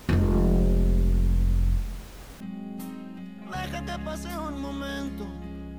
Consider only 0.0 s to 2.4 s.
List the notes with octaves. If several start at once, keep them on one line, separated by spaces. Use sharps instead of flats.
F1 G#3